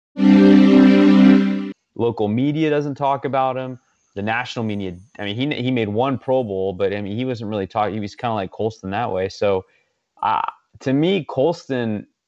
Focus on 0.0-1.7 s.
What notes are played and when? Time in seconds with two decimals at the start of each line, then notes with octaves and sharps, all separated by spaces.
0.15 G3 C4 D4